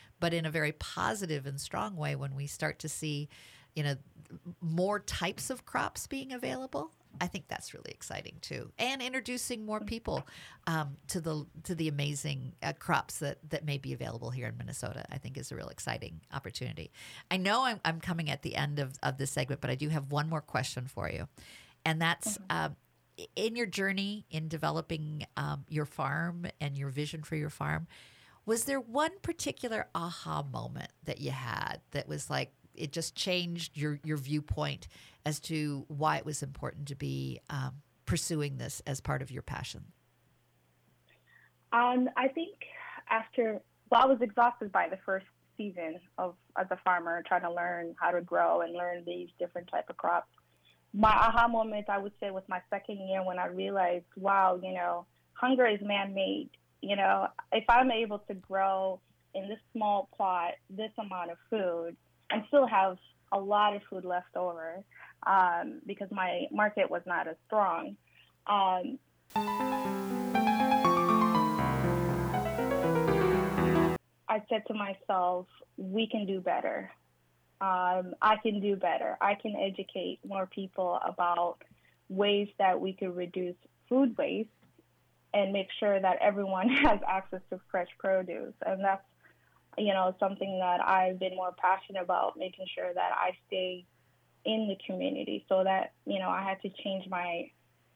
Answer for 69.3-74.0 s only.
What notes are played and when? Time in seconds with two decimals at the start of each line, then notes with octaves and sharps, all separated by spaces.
69.36 G#3 A5
69.47 B5
69.60 C4 A5
69.72 G#5
69.85 G3
70.10 B3
70.34 A3 G5
70.47 G#5
70.60 C4 G#5
70.71 G#5
70.84 F3 C#6
70.97 D6
71.09 A3 D6
71.21 C6
71.35 D#3 B5
71.58 C2
71.84 F3
72.09 C#2
72.33 G#3 F#5
72.45 E5
72.58 C4 A#4
72.71 C#5
72.83 E3 B4
72.95 A#4
73.08 C#2 G4
73.21 F#4
73.33 G3
73.58 E2
73.75 E4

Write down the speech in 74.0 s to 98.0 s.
I said to myself, we can do better um, I can do better. I can educate more people about ways that we could reduce food waste and make sure that everyone has access to fresh produce. And that's, you know, something that I've been more passionate about, making sure that I stay in the community so that, you know, I had to change my